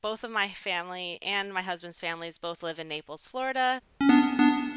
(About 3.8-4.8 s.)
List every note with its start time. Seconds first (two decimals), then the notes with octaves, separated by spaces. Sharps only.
4.01 C#4
4.09 B3 D4
4.38 B3 D4